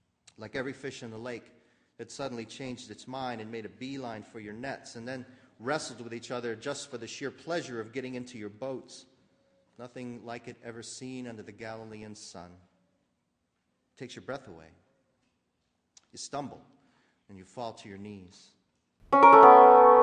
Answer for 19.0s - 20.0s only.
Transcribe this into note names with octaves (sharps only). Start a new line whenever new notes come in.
C#4
A#4
A3
B3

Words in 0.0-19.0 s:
Like every fish in the lake, it suddenly changed its mind and made a beeline for your nets and then wrestled with each other just for the sheer pleasure of getting into your boats. Nothing like it ever seen under the Galilean sun takes your breath away. You stumble and you fall to your knees.